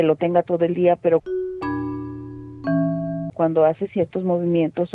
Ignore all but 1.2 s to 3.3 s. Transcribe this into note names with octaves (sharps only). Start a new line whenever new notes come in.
F#4
E2 A#2 D4 B5 G#6
E3 C#4